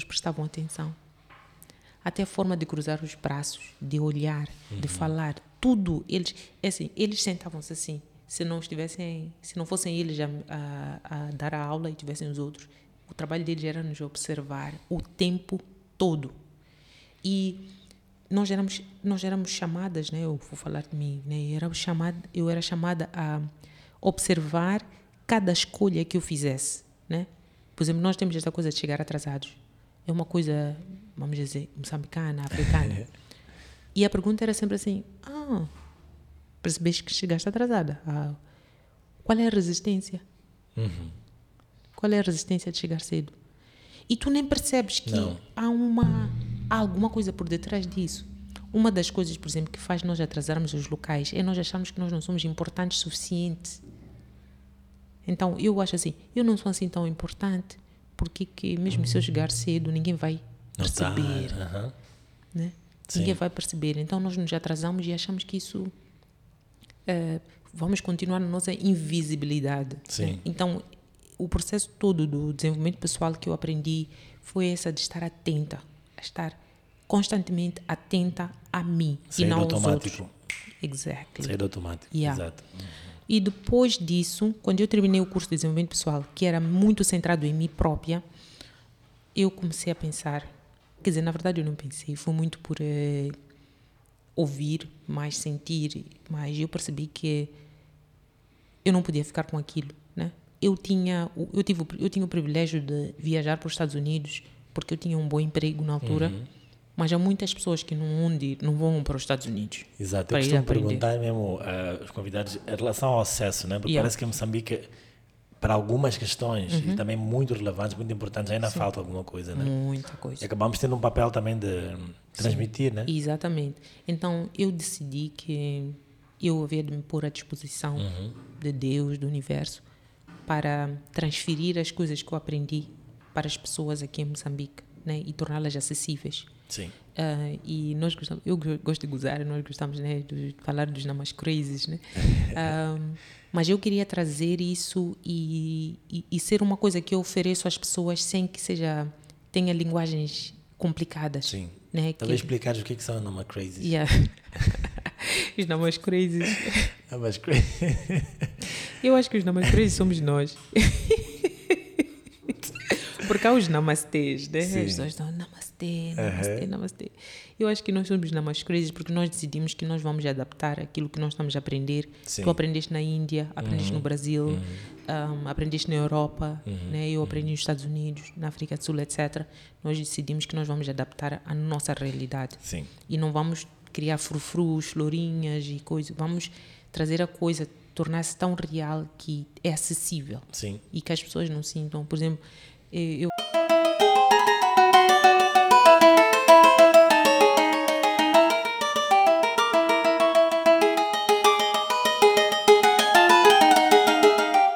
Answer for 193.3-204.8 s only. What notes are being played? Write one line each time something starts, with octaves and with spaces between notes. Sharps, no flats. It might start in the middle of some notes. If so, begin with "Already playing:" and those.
Already playing: F5
D#5
E4
E4
D#5
G#4 G5
C5
G#4 A#5
B5
G#4 A#5
F#4 B5
F#4
F#4 C6
D5
F#4
D5
F#4
B4
E4
E4
A4
C5
E4 B5
C5
E4
E4
D#4 A5
C#5
G#4
D#4
C#5
D#4
G#4
D#4
E4 A#5
A#4
A#4
D5
D5
G4
E4
A#4
A#4 D6
E4
A#4
E4
E4 C#6
E4
E4
E4
G#4
G#4
D#5
G#4
G#4 D6
D#5
D#5
B4
D#5
G#4
D#5
D#5
G#4
G#4 F#5
D#5 G#5
F4 A5
B4 A5
G#4
G5
D#4
F#5
D#4
G#4 F#5
D#4 F5
G#4 E5
D#4 F5
G4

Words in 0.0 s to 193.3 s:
prestavam atenção até a forma de cruzar os braços, de olhar, de falar, tudo. Eles, é assim, eles sentavam-se assim. Se não estivessem, se não fossem eles a, a, a dar a aula e tivessem os outros, o trabalho deles era nos observar o tempo todo. E nós éramos, nós éramos chamadas, né? Eu vou falar de mim, né? Eu era chamada, eu era chamada a observar cada escolha que eu fizesse, né? Por exemplo, nós temos esta coisa de chegar atrasados. É uma coisa, vamos dizer, moçambicana, africana. e a pergunta era sempre assim: Ah, percebeste que chegaste atrasada? Ah, qual é a resistência? Qual é a resistência de chegar cedo? E tu nem percebes que Não. há uma há alguma coisa por detrás disso. Uma das coisas, por exemplo, que faz nós atrasarmos os locais é nós acharmos que nós não somos importantes o suficiente. Então, eu acho assim, eu não sou assim tão importante, porque que mesmo se eu chegar cedo, ninguém vai Notar, perceber, aham. né? Ninguém vai perceber. Então, nós nos atrasamos e achamos que isso eh, vamos continuar na nossa invisibilidade. Né? Então, o processo todo do desenvolvimento pessoal que eu aprendi foi essa de estar atenta, a estar constantemente atenta a mim Sair e não aos outros. Exactly. Sair automático. Yeah. Exato. E depois disso, quando eu terminei o curso de desenvolvimento pessoal, que era muito centrado em mim própria, eu comecei a pensar. Quer dizer, na verdade eu não pensei, foi muito por eh, ouvir, mais sentir, mas eu percebi que eu não podia ficar com aquilo, né? Eu tinha, eu tive, eu tinha o privilégio de viajar para os Estados Unidos porque eu tinha um bom emprego na altura, Uhum. mas há muitas pessoas que não, vão de- não vão para os Estados Unidos. Exato. Eu costumo perguntar mesmo ah, aos convidados em relação ao acesso, né? Porque Yeah. parece que em Moçambique, para algumas questões, Uhum. e também muito relevantes, muito importantes, ainda falta alguma coisa, né? Muita coisa. E acabamos tendo um papel também de transmitir, né? Exatamente. Então eu decidi que eu havia de me pôr à disposição de Deus, do universo, para transferir as coisas que eu aprendi para as pessoas aqui em Moçambique né, e torná-las acessíveis. Sim. Ah, e nós gostamos, eu go- gosto de gozar, nós gostamos né, de falar dos namas crazes, né? Ah, mas eu queria trazer isso e, e, e ser uma coisa que eu ofereço às pessoas sem que seja tenha linguagens complicadas. Sim. Né? Talvez Que- explicares o que, que são Nama Crazy. Yeah. os namas crazes. Namas Crazy. Eu acho que os namas crazes somos nós. Porque há os namastês, né? Sim. As pessoas dão namastê, namastê, namastê. Eu acho que nós somos namas crazes porque nós decidimos que nós vamos adaptar aquilo que nós estamos a aprender. Sim. Tu aprendeste na Índia, aprendeste no Brasil, um, aprendeste na Europa, né? eu aprendi nos Estados Unidos, na África do Sul, etc. Nós decidimos que nós vamos adaptar à nossa realidade. Sim. E não vamos criar frufrus, florinhas e coisas. Vamos trazer a coisa, tornar-se tão real que é acessível Sim. e que as pessoas não sintam. Por exemplo, eu